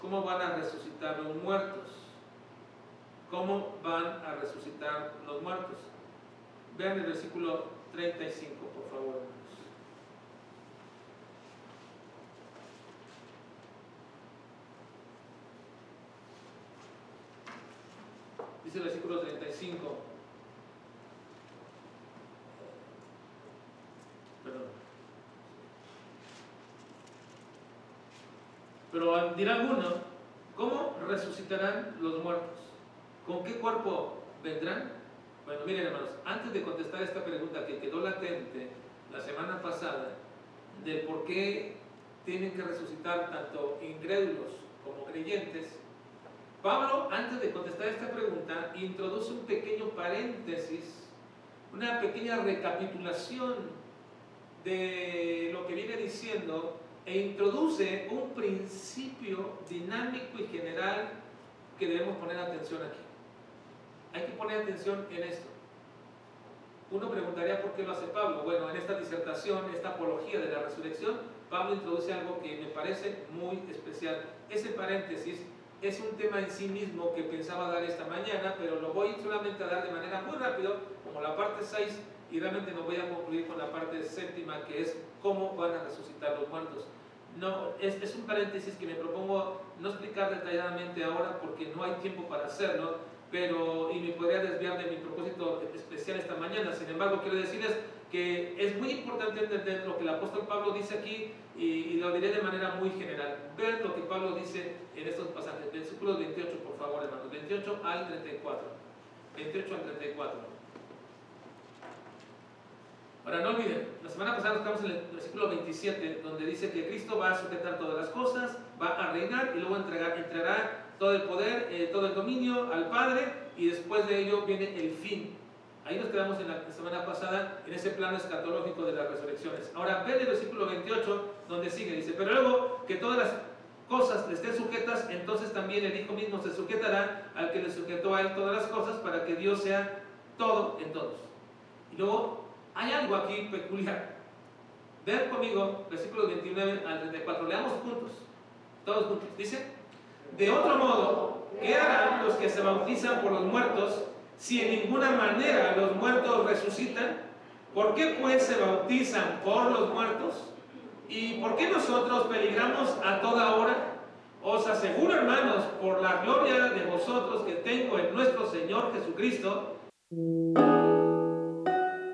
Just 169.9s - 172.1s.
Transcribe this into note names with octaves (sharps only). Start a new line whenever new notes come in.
E3
B3 D4 G#4
F#4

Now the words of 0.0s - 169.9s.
¿Cómo van a resucitar los muertos? ¿Cómo van a resucitar los muertos? Vean el versículo 35, por favor. Dice el versículo 35. Perdón. Pero dirá alguno, ¿cómo resucitarán los muertos? ¿Con qué cuerpo vendrán? Bueno, miren hermanos, antes de contestar esta pregunta que quedó latente la semana pasada, del por qué tienen que resucitar tanto incrédulos como creyentes, Pablo, antes de contestar esta pregunta, introduce un pequeño paréntesis, una pequeña recapitulación de lo que viene diciendo e introduce un principio dinámico y general que debemos poner atención aquí. Hay que poner atención en esto. Uno preguntaría por qué lo hace Pablo. Bueno, en esta disertación, esta apología de la resurrección, Pablo introduce algo que me parece muy especial. Ese paréntesis es un tema en sí mismo que pensaba dar esta mañana, pero lo voy solamente a dar de manera muy rápido, como la parte 6, y realmente no voy a concluir con la parte séptima, que es cómo van a resucitar los muertos. No, es, es un paréntesis que me propongo no explicar detalladamente ahora porque no hay tiempo para hacerlo, pero, y me podría desviar de mi propósito especial esta mañana. Sin embargo, quiero decirles que es muy importante entender lo que el apóstol Pablo dice aquí y, lo diré de manera muy general. Ver lo que Pablo dice en estos pasajes. Versículos 28, por favor, hermanos. 28 al 34. 28 al 34. Ahora, no olviden, la semana pasada estamos en el versículo 27, donde dice que Cristo va a sujetar todas las cosas, va a reinar y luego entregar, entregará todo el poder, eh, todo el dominio al Padre y después de ello viene el fin. Ahí nos quedamos en la semana pasada en ese plano escatológico de las resurrecciones. Ahora, ve el versículo 28 donde sigue, dice, pero luego que todas las cosas le estén sujetas, entonces también el Hijo mismo se sujetará al que le sujetó a él todas las cosas para que Dios sea todo en todos. Y luego hay algo aquí peculiar. Vean conmigo, versículos 29 al 34. Leamos juntos. Todos juntos. Dice, de otro modo, ¿qué harán los que se bautizan por los muertos si en ninguna manera los muertos resucitan? ¿Por qué pues se bautizan por los muertos? ¿Y por qué nosotros peligramos a toda hora? Os aseguro, hermanos, por la gloria de vosotros que tengo en nuestro Señor Jesucristo,